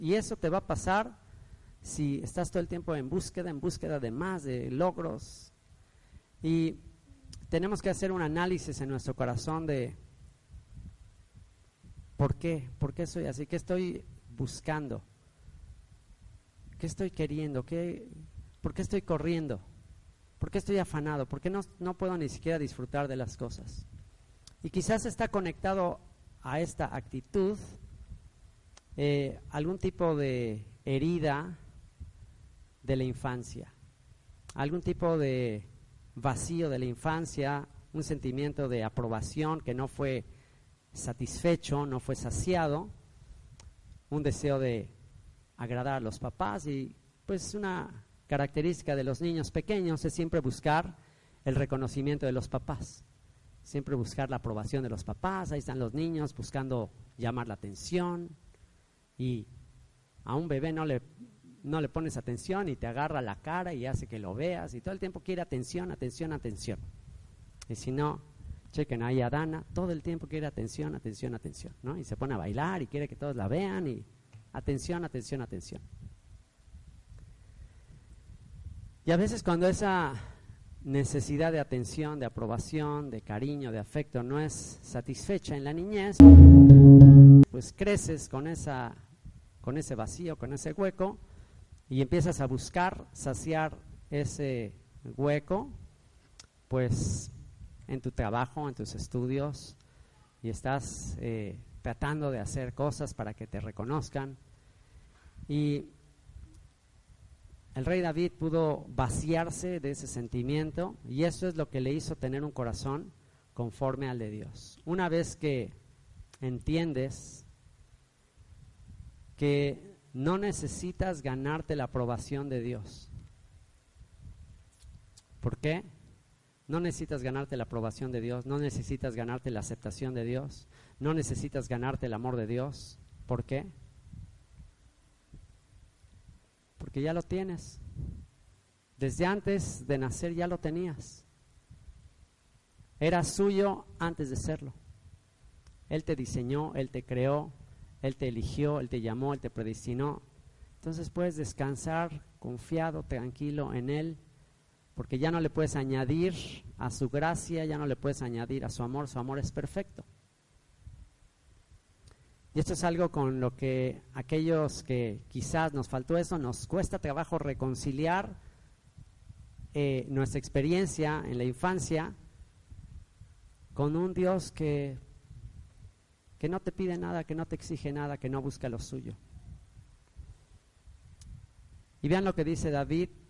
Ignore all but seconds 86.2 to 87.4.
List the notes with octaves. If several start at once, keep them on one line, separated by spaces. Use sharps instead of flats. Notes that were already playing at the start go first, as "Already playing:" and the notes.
Already playing: E2 C#4
C#3
C#3
C#3